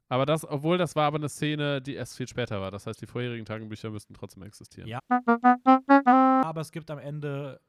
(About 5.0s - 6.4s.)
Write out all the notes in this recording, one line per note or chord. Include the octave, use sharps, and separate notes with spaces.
B3
A#3
B3
C4
C#4
B3
C4